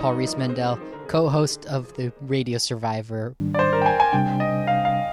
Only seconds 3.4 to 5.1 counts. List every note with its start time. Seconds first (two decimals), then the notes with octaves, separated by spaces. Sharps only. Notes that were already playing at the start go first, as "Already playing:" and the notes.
Already playing: G#2 D#3 G3 D4
3.54 D5
3.59 C5
3.73 A#4
3.82 G5
3.86 G#5
4.00 G#5
4.13 C3 G3 D4 G5
4.40 D#5
4.67 F5
4.85 F5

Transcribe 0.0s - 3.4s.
Paul Riismandel, co host of the Radio Survivor